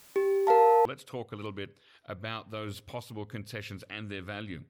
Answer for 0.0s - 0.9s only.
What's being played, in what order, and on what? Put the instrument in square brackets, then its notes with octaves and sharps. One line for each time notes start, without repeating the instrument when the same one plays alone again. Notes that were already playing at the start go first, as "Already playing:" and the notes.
[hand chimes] G4
A#4 F5 A5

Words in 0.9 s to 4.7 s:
Let's talk a little bit about those possible concessions and their value.